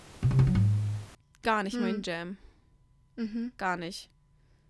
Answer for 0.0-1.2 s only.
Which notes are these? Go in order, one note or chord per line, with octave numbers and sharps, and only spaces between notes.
B2
C3
B3
F#3
G#2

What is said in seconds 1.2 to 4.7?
gar nicht mein Hm. Jam. mhm. Gar nicht.